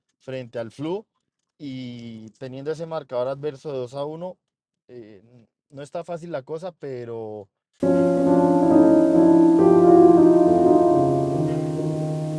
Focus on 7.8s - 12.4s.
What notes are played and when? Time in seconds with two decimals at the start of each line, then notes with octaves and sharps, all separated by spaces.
7.82 F3 C#4
8.17 C#4
8.26 F3 D4
8.62 E4
8.70 A3 C#4 D#4
9.14 F3 D4 E4
9.59 F3 F4 G4
9.83 F4
9.87 E4 F#4
10.03 F3
10.09 F#4
10.17 D#4 F4
10.46 F2 F4
10.57 F#4
10.66 D#4 F4
10.91 C#3
11.34 D#3
11.78 D#3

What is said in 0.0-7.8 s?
frente al Flu. Y teniendo ese marcador adverso de 2 a 1, eh, no está fácil la cosa, pero